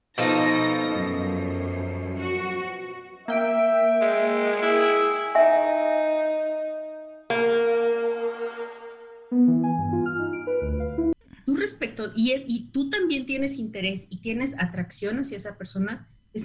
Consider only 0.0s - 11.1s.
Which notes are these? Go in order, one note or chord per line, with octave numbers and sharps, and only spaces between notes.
B2 F3 D#4 A4 A#6
F#2
F#4
A#3 E5 G5 D7
G#3
E4 G#4
D#4 E5 G#5
A#3
B3
E3
G#5
G2
F4
F6
D#4
D7
B4
D2
F5
E4